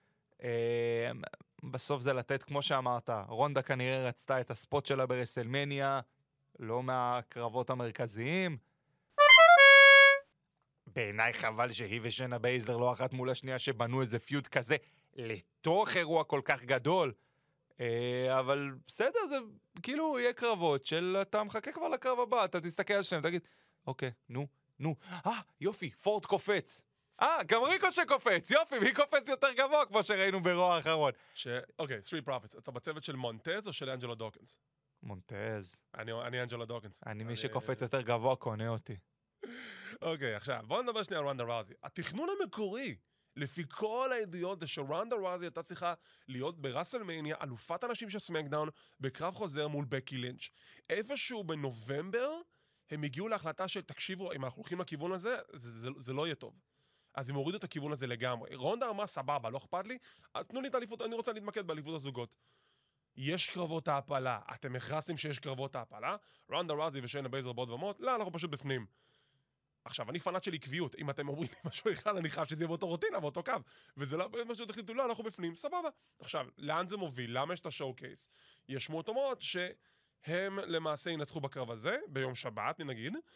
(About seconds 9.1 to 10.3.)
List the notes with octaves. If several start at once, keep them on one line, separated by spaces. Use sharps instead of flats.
D5
C6
E5
F5
C#5